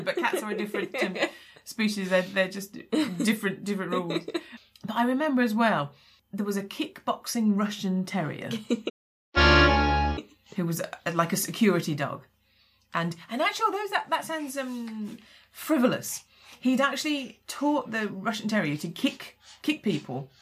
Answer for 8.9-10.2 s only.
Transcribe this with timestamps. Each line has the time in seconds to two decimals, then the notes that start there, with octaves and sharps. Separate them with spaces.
9.37 D2 C#4 D4 F4
9.68 G#5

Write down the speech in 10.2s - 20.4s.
who was a, like a security dog, and and actually, although that that sounds um, frivolous, he'd actually taught the Russian terrier to kick kick people.